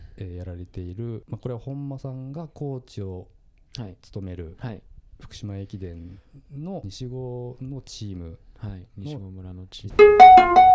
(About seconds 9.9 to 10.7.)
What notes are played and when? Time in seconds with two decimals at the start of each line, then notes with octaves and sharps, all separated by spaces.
9.99 G#4
10.20 F#5
10.37 F4
10.56 F#5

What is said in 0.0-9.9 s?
えー、やられている、まあ、これは本間さんがコーチを務める、はい、福島駅伝の西郷のチームはい、西郷村のチーム。